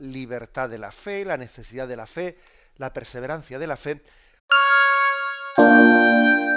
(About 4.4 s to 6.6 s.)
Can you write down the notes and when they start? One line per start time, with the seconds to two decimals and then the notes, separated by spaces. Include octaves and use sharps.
4.52 C#5 F6
5.58 A#3 D4 F4 G5